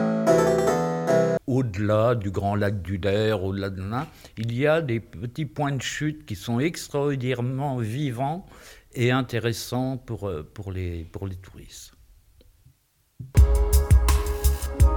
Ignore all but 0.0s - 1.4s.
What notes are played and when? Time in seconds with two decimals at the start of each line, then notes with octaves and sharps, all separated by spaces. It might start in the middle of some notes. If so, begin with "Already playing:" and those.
Already playing: A1 A2
0.27 D2 C3 E3 E4
0.38 A4
0.47 G4
0.59 G4
0.67 E2 D3 A4
1.08 C2 C3 E3